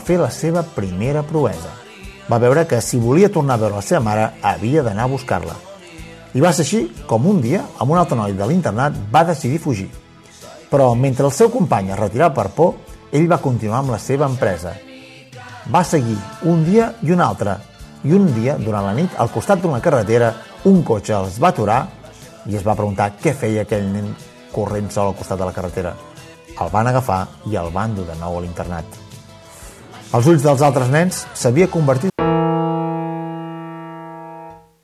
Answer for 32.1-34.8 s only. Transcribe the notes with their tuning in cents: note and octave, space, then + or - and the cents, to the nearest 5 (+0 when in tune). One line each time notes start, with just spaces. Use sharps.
E3 +0 A#4 +0